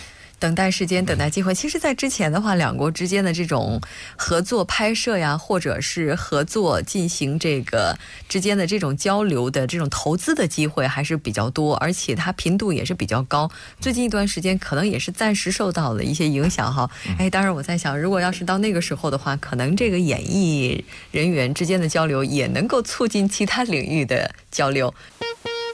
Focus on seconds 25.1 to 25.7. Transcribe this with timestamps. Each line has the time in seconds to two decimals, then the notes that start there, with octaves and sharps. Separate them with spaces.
25.22 A#4
25.46 A#4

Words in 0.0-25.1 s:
等待时间，等待机会。其实，在之前的话，两国之间的这种合作拍摄呀，或者是合作进行这个之间的这种交流的这种投资的机会还是比较多，而且它频度也是比较高。最近一段时间，可能也是暂时受到了一些影响哈。哎，当然我在想，如果要是到那个时候的话，可能这个演艺人员之间的交流也能够促进其他领域的交流。